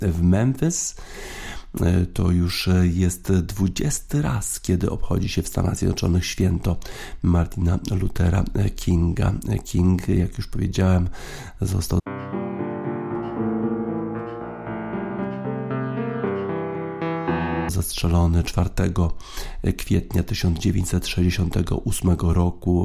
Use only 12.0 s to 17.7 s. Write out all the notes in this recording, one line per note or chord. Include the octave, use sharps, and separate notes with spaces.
G2 C3
A#2 G3
A#2 D3
A#2 D3
A1 A#2
A2 A#3
A#2 A#3
E3
A#2
A#1
A#1 A2
A#2 G3
A#2
C3 G3
C3 A3
C3 A3
A3 A#3
G2 G3
E3
E3
E3
E2 F3
E3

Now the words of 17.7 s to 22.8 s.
zastrzelony 4 kwietnia 1968 roku